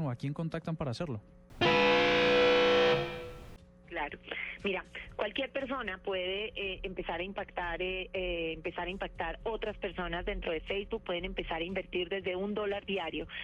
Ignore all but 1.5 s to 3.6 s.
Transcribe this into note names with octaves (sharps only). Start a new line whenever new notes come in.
F4 B4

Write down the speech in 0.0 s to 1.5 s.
o a quién contactan para hacerlo?